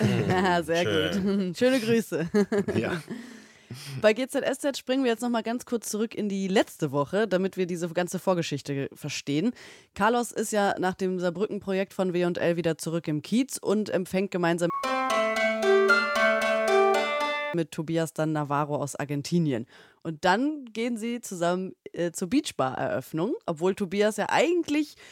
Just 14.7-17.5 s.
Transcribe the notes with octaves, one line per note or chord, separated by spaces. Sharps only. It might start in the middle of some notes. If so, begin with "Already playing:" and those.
Already playing: C#6
C4
A3
A3
G4
D4 F6
A3
A3
G4
D4
D4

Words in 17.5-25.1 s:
mit Tobias dann Navarro aus Argentinien. Und dann gehen sie zusammen äh, zur Beachbar-Eröffnung, obwohl Tobias ja eigentlich